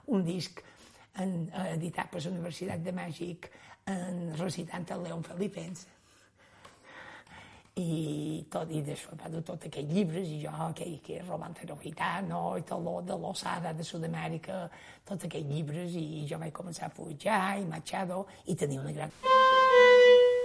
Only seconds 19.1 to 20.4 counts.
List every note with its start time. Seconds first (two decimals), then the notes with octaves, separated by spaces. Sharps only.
19.24 C5
19.71 B4